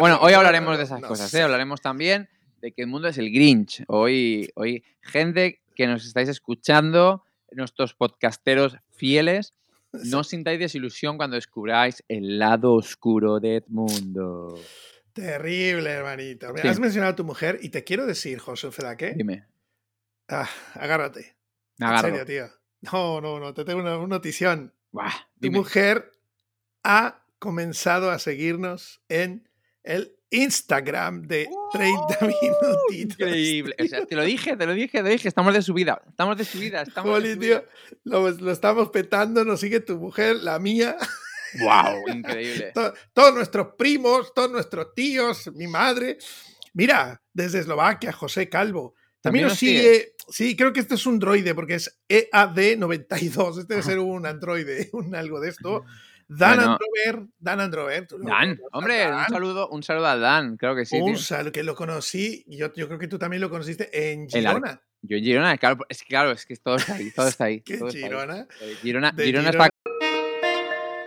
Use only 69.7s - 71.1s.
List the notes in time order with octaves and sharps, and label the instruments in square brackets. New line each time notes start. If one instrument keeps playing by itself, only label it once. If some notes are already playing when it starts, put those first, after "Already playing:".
[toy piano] A#4
[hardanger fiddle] D#4
[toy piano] A#4
[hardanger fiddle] F4 [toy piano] D#5
[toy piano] D#5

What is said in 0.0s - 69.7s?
Bueno, hoy hablaremos de esas no cosas. ¿eh? Hablaremos también de que el mundo es el Grinch. Hoy, hoy, gente que nos estáis escuchando, nuestros podcasteros fieles, no os sintáis desilusión cuando descubráis el lado oscuro de Edmundo. Terrible, hermanito. Me Sí. Has mencionado a tu mujer y te quiero decir, José Fedaque, Dime, ah, agárrate. En serio, tío. No, no, no, te tengo una, una notición. Buah, Tu mujer ha comenzado a seguirnos en el Instagram de 30 minutitos. Increíble. O sea, te lo dije, te lo dije, te lo dije. Estamos de subida. Estamos de subida. Estamos de subida. tío, lo, lo estamos petando, nos sigue tu mujer, la mía, Wow, increíble. to- todos nuestros primos, todos nuestros tíos, mi madre. Mira, desde Eslovaquia, José Calvo. ¿También También nos sigue, sí, creo que este es un droide porque es E EAD92, este debe ser un androide, un algo de esto. Dan Bueno. Androver, Dan Androver. tú lo Dan, conoces, hombre, un saludo, un saludo a Dan, creo que sí. un tío. saludo, que lo conocí, yo, yo creo que tú también lo conociste en Girona. Yo en Girona, claro, es que claro, es que todo está ahí, todo está ahí. ¿Qué todo está ahí. Girona? Girona, Girona está Girona.